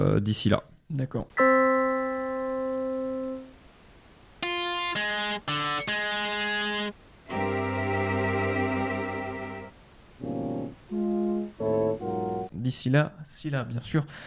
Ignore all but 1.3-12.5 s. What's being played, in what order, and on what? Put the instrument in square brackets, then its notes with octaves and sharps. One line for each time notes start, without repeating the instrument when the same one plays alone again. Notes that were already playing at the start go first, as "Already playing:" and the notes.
[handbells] C4 C5 C6 E6 A6 B6
[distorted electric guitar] F4
G#3
D3
G#3
[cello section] G2 C4 G4 A#4 E5
[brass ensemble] G#1 B2 F3 G3 A#3 C#4
G#3 F4
D#2 A2 C4 E4 A4 C#5
B1 G#2 F#3 F4 A#4 F#5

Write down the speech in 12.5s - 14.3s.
D'ici là, si là, bien sûr.